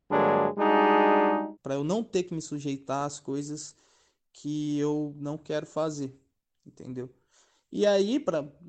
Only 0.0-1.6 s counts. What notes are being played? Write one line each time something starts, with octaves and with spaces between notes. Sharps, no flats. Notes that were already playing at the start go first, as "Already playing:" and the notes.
G2 D3 F#3 G#3 A#3 D4
G3 G#3 D4 D#4 F#4 G#4